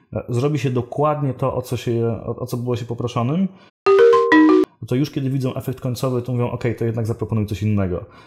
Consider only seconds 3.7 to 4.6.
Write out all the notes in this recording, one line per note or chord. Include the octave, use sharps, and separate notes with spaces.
G4
A#4
C6
D#4
F#4